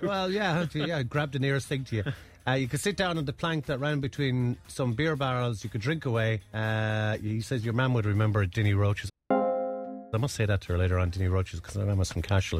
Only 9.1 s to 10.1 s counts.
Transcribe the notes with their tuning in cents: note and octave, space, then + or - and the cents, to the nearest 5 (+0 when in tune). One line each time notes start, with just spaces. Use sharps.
G#3 +0 C4 +0 F5 +0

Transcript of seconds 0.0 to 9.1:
well, yeah, yeah. Grab the nearest thing to you. Uh, you could sit down on the plank that ran between some beer barrels. You could drink away. Uh, he says your mum would remember Dinny Roaches.